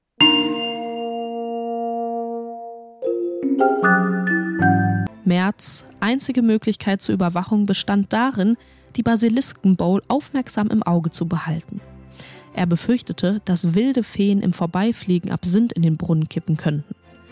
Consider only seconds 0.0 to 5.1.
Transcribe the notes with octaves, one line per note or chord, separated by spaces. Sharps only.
A#3 D4 D#4 F7
F4 A#4 C5
C4 C#4
G4 G#4 C5 E5 G5 F6
F3 F#3 D6 D#6 F#6 A6
E4 A6
G#2 E3 F#3 C#4 F#5 G6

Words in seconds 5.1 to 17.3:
Merz einzige Möglichkeit zur Überwachung bestand darin, die Basilisken Bowl aufmerksam im Auge zu behalten. Er befürchtete, dass wilde Feen im Vorbeifliegen Absinth in den Brunnen kippen könnten.